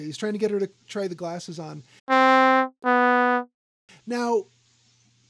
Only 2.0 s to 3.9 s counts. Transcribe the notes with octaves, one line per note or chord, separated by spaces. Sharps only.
C4
B3